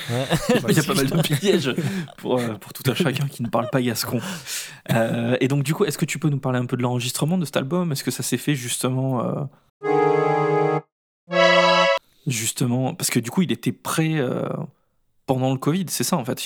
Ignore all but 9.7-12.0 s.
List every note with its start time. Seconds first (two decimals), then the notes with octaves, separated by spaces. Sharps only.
9.84 D3 D#3 G#4
11.30 F3 C#5 E5 B5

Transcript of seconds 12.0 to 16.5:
justement? Parce que du coup, il était prêt euh, pendant le Covid, c'est ça en fait.